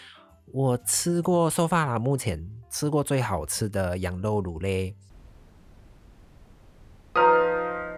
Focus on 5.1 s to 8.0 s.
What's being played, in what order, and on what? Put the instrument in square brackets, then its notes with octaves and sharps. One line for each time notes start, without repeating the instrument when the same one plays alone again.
[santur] F3 D#4 [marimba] B4 A#5 [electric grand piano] D#6 F6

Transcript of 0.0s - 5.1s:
我吃过收发啦，目前吃过最好吃的羊肉卤嘞，